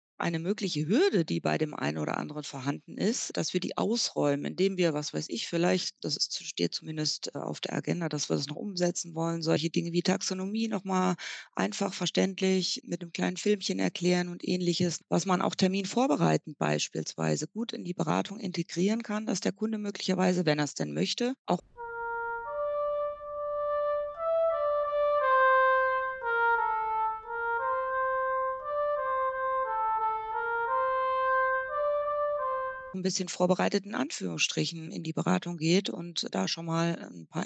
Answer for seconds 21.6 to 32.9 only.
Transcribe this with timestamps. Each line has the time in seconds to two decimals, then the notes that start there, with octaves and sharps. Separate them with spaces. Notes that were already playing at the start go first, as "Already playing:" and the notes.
21.78 A#4
22.46 D5
23.15 D5
24.17 E5
24.51 D5
24.86 D5
25.20 C5
26.23 A#4
26.57 A4
27.25 A#4
27.59 C5
28.62 D5
28.97 C5
29.31 C5
29.65 A4
29.99 A4
30.33 A#4
30.68 C5
31.70 D5
32.04 D5
32.38 C5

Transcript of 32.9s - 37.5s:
ein bisschen vorbereitet in Anführungsstrichen in die Beratung geht und da schon mal ein paar